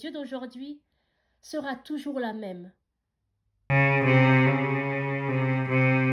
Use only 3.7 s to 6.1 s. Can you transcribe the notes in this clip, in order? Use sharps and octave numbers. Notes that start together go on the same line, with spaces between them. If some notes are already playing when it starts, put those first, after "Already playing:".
Already playing: C#3
C3
C#3
C3
C3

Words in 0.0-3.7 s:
yeux d'aujourd'hui sera toujours la même.